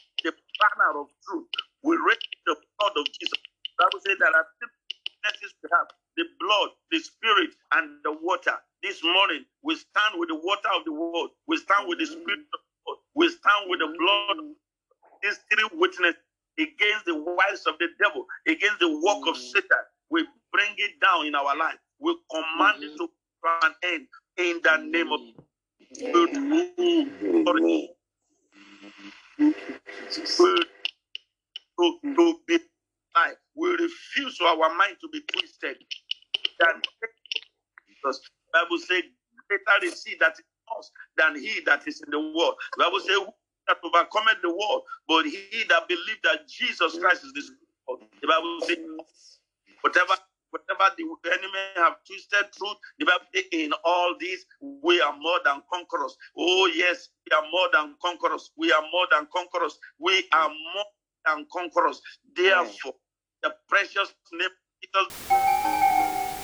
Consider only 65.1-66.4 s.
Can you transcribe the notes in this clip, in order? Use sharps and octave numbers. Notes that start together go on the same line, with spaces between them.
F#4 A#4 C#5 G5
G#5
D#4 G#4 C#5 A5
G#5
G5
F#5
E4 G4 B4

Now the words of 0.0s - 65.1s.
the banner of truth. We raise the blood of Jesus. Bible says there are witnesses we have: the blood, the spirit, and the water. This morning we stand with the water of the world. We stand with the spirit of. We stand with the blood these three witnesses against the wiles of the devil, against the work of mm. Satan. We bring it down in our life. We command it to come to an end in the mm-hmm. name of to, to, to be. We refuse our mind to be twisted. That because Bible says, greater is he that us than he that is in the world. The Bible says, "Who that overcometh the world, but he that believed that Jesus Christ is of The Bible says, whatever whatever the enemy have twisted truth, the Bible says, in all this we are more than conquerors. Oh yes, we are more than conquerors. We are more than conquerors. We are more than conquerors. Therefore, the precious name of Jesus